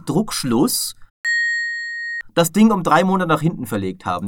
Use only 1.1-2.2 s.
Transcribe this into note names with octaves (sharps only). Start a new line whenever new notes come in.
A#6